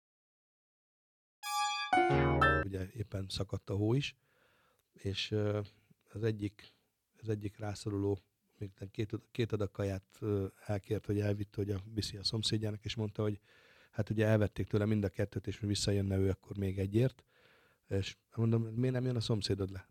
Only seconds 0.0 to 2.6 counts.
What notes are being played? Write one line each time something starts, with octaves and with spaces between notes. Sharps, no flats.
G#5 D6
F4 F#5
D#2 C#3
E6 G6 A6